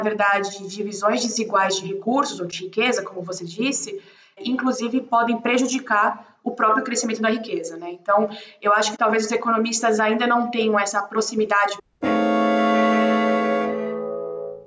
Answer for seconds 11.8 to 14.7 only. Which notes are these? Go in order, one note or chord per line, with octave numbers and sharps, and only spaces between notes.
A2 E3 A3 C4 D#4 G#4 C#5 F5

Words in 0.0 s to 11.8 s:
verdade, divisões desiguais de recursos ou de riqueza, como você disse, inclusive podem prejudicar o próprio crescimento da riqueza. Né? Então, eu acho que talvez os economistas ainda não tenham essa proximidade